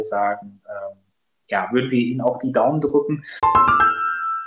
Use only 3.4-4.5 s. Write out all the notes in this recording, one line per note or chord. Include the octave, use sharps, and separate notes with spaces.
A5 C6
C6 E6
D6 F6
E6 G6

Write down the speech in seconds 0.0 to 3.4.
sagen, ähm, ja, würden wir ihnen auch die Daumen drücken.